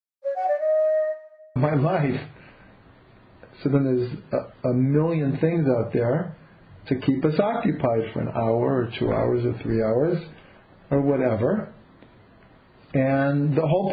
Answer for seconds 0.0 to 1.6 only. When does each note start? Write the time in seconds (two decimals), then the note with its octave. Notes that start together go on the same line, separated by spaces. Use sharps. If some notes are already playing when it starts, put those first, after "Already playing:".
0.24 C#5
0.35 F#5
0.47 D5
0.59 D#5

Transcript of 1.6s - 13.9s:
my life. So then there's a, a million things out there to keep us occupied for an hour or two hours or three hours or whatever. And the whole